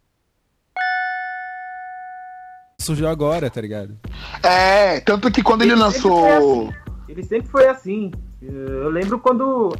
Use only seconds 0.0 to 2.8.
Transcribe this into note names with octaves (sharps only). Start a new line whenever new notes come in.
F#5 F#6 A6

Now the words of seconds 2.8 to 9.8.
surgiu agora, tá ligado? É, tanto que quando ele, ele lançou. Assim. Ele sempre foi assim. Eu lembro quando.